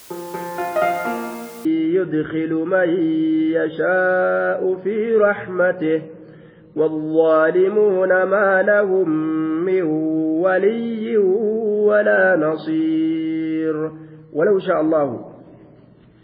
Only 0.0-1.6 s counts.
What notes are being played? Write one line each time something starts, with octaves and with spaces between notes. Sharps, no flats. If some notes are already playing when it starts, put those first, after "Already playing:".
F3
F3
F4
D#5
F3 F5
A#3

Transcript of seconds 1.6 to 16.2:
يدخل من يشاء في رحمته. والظالمون ما لهم من ولي ولا نصير. ولو شاء الله.